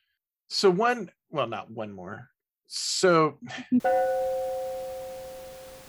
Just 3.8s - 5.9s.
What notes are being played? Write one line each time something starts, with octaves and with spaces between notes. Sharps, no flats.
C5 F#5 F#6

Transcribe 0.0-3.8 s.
so one, well, not one more. So